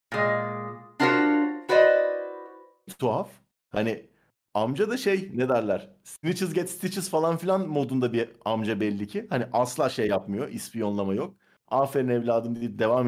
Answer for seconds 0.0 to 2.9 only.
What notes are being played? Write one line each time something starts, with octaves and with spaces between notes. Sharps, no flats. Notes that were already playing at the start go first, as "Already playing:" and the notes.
A#2 G#3
D4 F4 F#4 A#4 C5 C#5
E4 F#4 B4 C5 D5 D#5